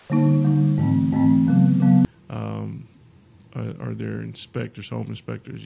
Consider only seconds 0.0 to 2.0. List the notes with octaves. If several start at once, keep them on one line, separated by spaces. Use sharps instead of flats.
D3 G3 A#3 D#4
D3 G3 A#3 D#4
G#2 E3 A3 C4
G#2 E3 A3 C4
C#3 F#3 B3
C#3 F#3 B3